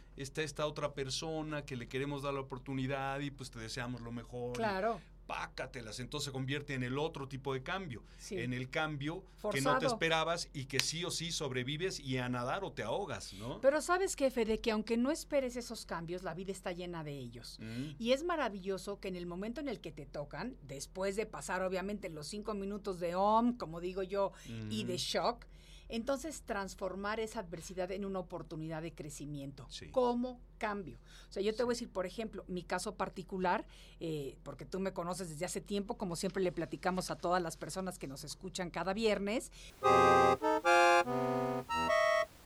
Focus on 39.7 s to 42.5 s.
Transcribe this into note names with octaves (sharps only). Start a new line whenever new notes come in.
F2 B2 G4 G#4 C5 D#6
D#4 A4
F4 C5 G#5 D6 F6
C3 B3
E2 A#5 E6
D#5 E5 C#6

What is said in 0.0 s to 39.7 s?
está esta otra persona que le queremos dar la oportunidad y pues te deseamos lo mejor. Claro, pácatelas, entonces se convierte en el otro tipo de cambio, Sí. en el cambio que no te esperabas y que sí o sí sobrevives y a nadar o te ahogas, ¿no? pero sabes qué, Fede, que aunque no esperes esos cambios, la vida está llena de ellos. Mm, Y es maravilloso que en el momento en el que te tocan, después de pasar obviamente los cinco minutos de OM, como digo yo, y de Ujú. shock, entonces transformar esa adversidad en una oportunidad de crecimiento. Sí. ¿Cómo cambio? O sea, yo te voy a decir, por ejemplo, mi caso particular, eh, porque tú me conoces desde hace tiempo, como siempre le platicamos a todas las personas que nos escuchan cada viernes,